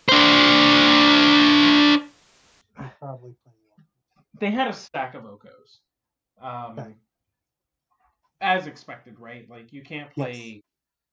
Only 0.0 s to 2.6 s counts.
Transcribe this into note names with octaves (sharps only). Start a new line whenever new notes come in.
D4 C5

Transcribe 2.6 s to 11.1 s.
you probably play walkers. they had a stack of Okos. Um, Okay. As expected, right? Like you can't play